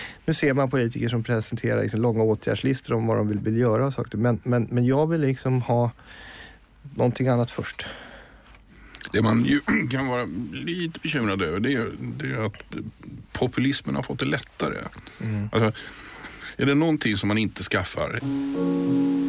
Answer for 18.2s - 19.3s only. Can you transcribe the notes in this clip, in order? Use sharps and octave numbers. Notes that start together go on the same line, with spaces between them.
C#3
F3 A#3 C#4
C#3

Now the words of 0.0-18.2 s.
Nu ser man politiker som presenterar liksom långa åtgärdslistor om vad de vill, vill göra och saker. Men, men, men jag vill liksom ha någonting annat först. Det man ju kan vara lite bekymrad över det är, det är att populismen har fått det lättare. Mm. Alltså, är det någonting som man inte skaffar?